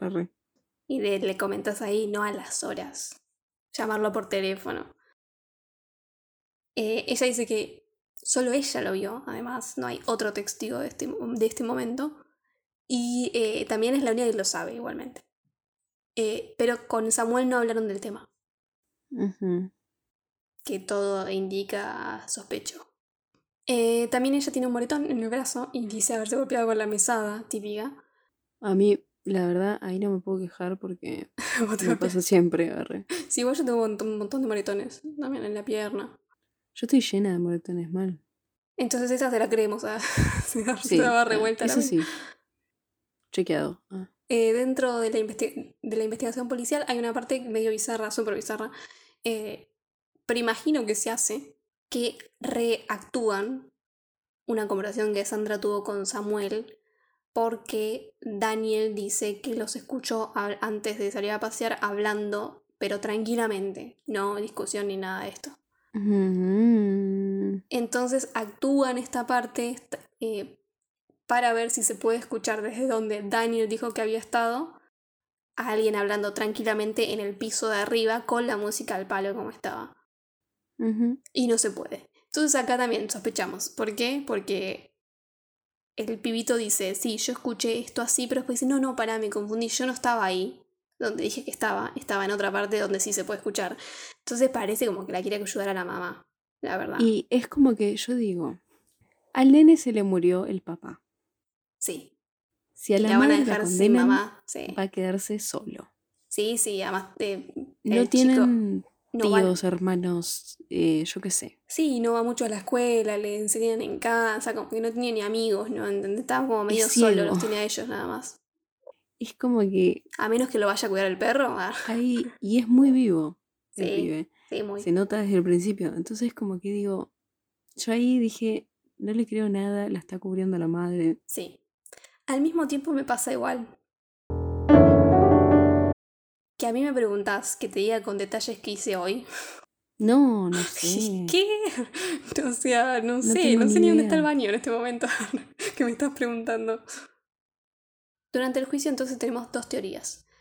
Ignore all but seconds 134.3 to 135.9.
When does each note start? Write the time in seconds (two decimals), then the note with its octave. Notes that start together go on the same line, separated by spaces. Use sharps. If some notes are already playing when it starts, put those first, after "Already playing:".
Already playing: E1
134.69 D4
134.73 F#1 E2 D3 C#4 E4
135.12 F#4
135.22 G4
135.31 D4 F#4
135.51 D4